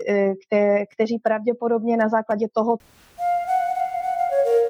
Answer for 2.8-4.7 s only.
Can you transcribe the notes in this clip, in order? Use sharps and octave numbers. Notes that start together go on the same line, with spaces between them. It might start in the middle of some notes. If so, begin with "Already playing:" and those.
F5
F#5
F#5
F5
F#5
F5
C#5
A#4